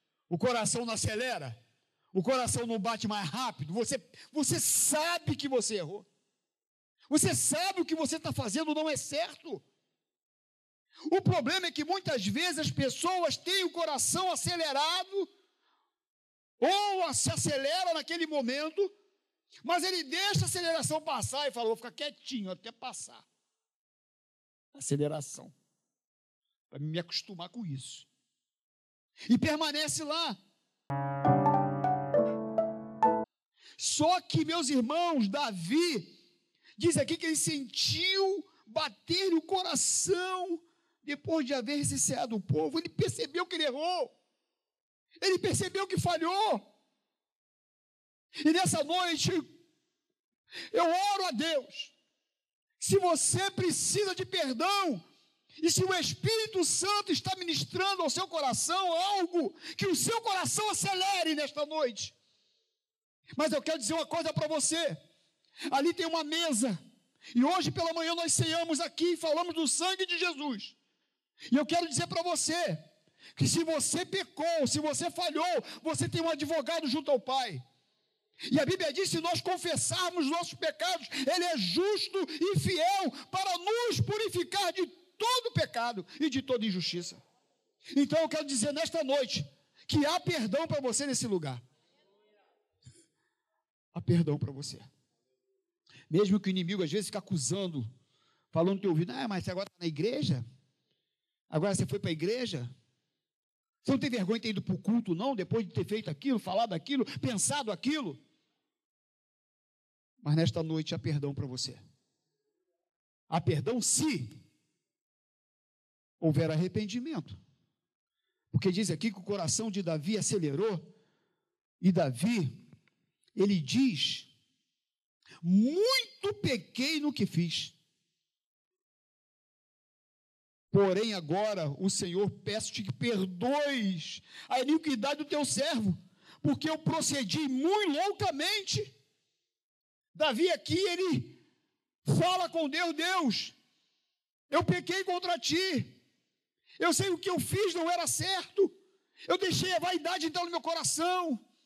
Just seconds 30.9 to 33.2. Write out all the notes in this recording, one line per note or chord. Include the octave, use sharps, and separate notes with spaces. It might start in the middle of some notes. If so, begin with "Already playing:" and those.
Already playing: C#3 D4
C#3 G3 D4 F#5
A5
G5
F#5
A3 E4 B4 D5
E5
A3 E4 B4 A5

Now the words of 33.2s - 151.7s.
Só que, meus irmãos, Davi, diz aqui que ele sentiu bater no coração depois de haver recenseado o povo. Ele percebeu que ele errou. Ele percebeu que falhou. E nessa noite, eu oro a Deus. Se você precisa de perdão, e se o Espírito Santo está ministrando ao seu coração algo que o seu coração acelere nesta noite. Mas eu quero dizer uma coisa para você: ali tem uma mesa e hoje pela manhã nós ceiamos aqui e falamos do sangue de Jesus. E eu quero dizer para você que se você pecou, se você falhou, você tem um advogado junto ao Pai. E a Bíblia diz: se nós confessarmos nossos pecados, Ele é justo e fiel para nos purificar de todo pecado e de toda injustiça. Então eu quero dizer nesta noite que há perdão para você nesse lugar. Há perdão para você. Mesmo que o inimigo às vezes fique acusando, falando no teu ouvido, ah, mas você agora está na igreja? Agora você foi para a igreja? Você não tem vergonha de ter ido para o culto, não, depois de ter feito aquilo, falado aquilo, pensado aquilo? Mas nesta noite há perdão para você. Há perdão se houver arrependimento. Porque diz aqui que o coração de Davi acelerou, e Davi, ele diz muito pequei no que fiz. Porém, agora, o Senhor, peço-te que perdoes a iniquidade do teu servo, porque eu procedi muito loucamente. Davi aqui, ele fala com Deus: Deus, eu pequei contra ti. Eu sei o que eu fiz não era certo. Eu deixei a vaidade entrar no meu coração.